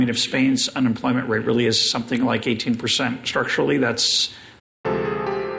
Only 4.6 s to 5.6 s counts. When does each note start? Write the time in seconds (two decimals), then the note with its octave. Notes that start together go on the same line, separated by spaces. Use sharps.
4.85 D2 C3 F3 G#3 A4
5.05 G#4
5.26 G4